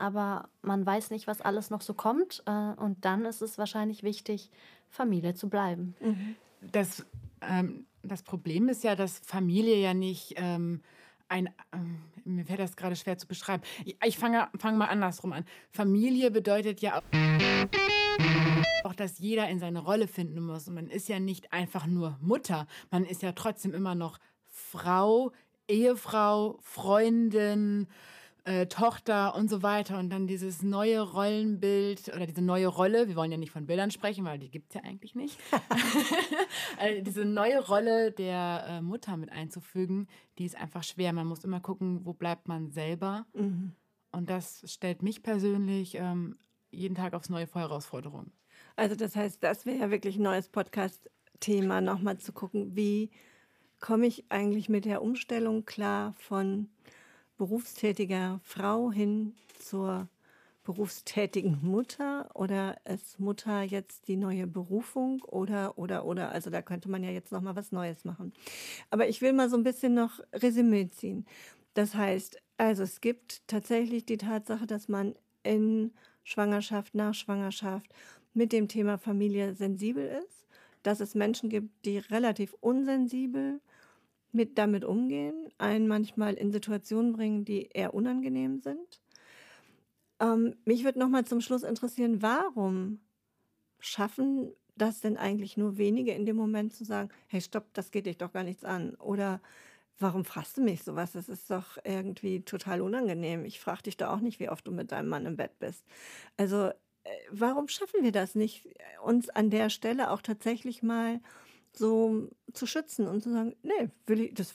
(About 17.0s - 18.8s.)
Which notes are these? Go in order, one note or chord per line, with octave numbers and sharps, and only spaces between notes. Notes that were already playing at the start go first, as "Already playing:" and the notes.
D#3
G3 B3
G4 G#4
G#4
D#3 E3
E5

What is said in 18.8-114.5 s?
auch, dass jeder in seine Rolle finden muss. Und man ist ja nicht einfach nur Mutter. Man ist ja trotzdem immer noch Frau, Ehefrau, Freundin, äh, Tochter und so weiter und dann dieses neue Rollenbild oder diese neue Rolle, wir wollen ja nicht von Bildern sprechen, weil die gibt's ja eigentlich nicht, also diese neue Rolle der äh, Mutter mit einzufügen, die ist einfach schwer. Man muss immer gucken, wo bleibt man selber mhm. und das stellt mich persönlich ähm, jeden Tag aufs Neue vor Herausforderungen. Also das heißt, das wäre ja wirklich ein neues Podcast-Thema, nochmal zu gucken, wie komme ich eigentlich mit der Umstellung klar von berufstätiger Frau hin zur berufstätigen Mutter oder ist Mutter jetzt die neue Berufung oder oder oder also da könnte man ja jetzt noch mal was Neues machen. Aber ich will mal so ein bisschen noch Resümee ziehen. Das heißt, also es gibt tatsächlich die Tatsache, dass man in Schwangerschaft, nach Schwangerschaft mit dem Thema Familie sensibel ist, dass es Menschen gibt, die relativ unsensibel mit damit umgehen, einen manchmal in Situationen bringen, die eher unangenehm sind. Ähm, mich würde noch mal zum Schluss interessieren, warum schaffen das denn eigentlich nur wenige in dem Moment zu sagen, hey, stopp, das geht dich doch gar nichts an? Oder warum fragst du mich sowas? Das ist doch irgendwie total unangenehm. Ich frage dich doch auch nicht, wie oft du mit deinem Mann im Bett bist. Also, äh, warum schaffen wir das nicht, uns an der Stelle auch tatsächlich mal so zu schützen und zu sagen, nee, will ich, das